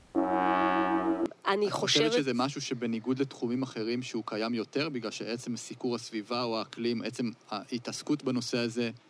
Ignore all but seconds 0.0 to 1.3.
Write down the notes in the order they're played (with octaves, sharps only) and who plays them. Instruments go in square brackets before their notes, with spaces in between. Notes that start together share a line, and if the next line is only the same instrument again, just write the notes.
[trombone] F#2 [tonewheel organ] C#4 E4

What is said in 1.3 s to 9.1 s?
אני את חושבת... חושבת שזה משהו שבניגוד לתחומים אחרים שהוא קיים יותר, בגלל שעצם סיקור הסביבה או האקלים, עצם ההתעסקות בנושא הזה